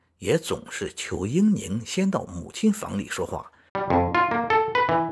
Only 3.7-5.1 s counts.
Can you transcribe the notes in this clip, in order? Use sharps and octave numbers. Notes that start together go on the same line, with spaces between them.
G3
F2
F4
A#3
A4
B4
E3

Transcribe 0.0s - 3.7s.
也总是求英宁先到母亲房里说话，